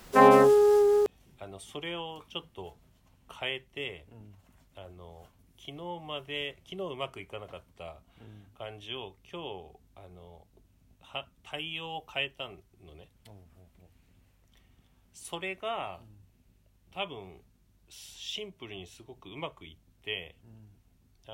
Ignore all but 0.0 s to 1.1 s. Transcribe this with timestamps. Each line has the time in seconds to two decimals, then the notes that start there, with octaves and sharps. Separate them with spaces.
0.14 C#3 G#3 C4 G#4
0.31 G#4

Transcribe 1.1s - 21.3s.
あのそれをちょっと変えてうん。あの昨日まで昨日うまくいかなかったうん。感じを今日あのは対応を変えたのね。それが多分シンプルにすごくうまくいってうん。